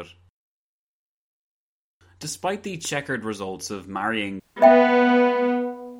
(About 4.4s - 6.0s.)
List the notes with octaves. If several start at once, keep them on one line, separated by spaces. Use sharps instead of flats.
B3 E5 G5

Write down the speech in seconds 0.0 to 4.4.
it. Despite the checkered results of marrying